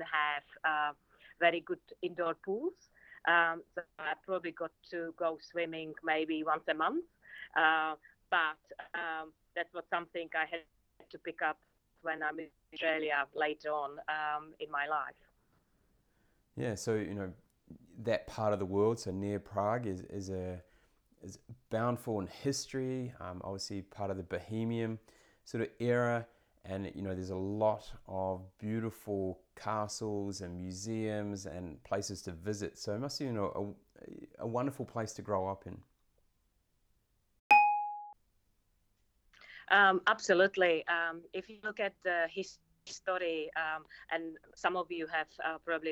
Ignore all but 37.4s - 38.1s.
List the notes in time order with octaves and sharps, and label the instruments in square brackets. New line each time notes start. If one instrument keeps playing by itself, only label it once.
[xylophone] G#5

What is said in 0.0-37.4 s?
have uh, very good indoor pools. Um, so I probably got to go swimming maybe once a month. Uh, but um, that was something I had to pick up when I'm in Australia later on um, in my life. Yeah, so you know that part of the world, so near Prague, is, is a is bountiful in history. Um, obviously, part of the Bohemian sort of era, and you know there's a lot of beautiful castles and museums and places to visit. So it must be you know a, a wonderful place to grow up in.